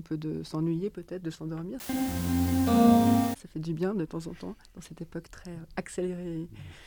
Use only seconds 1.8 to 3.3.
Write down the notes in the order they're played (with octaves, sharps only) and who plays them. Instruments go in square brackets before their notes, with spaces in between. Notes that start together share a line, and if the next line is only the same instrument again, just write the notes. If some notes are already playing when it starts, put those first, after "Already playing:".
[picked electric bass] C4
F2
C4
C4
[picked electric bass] G#3 [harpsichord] A#3
[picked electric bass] G#2
C4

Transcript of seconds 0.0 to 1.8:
peu de s'ennuyer peut-être, de s'endormir.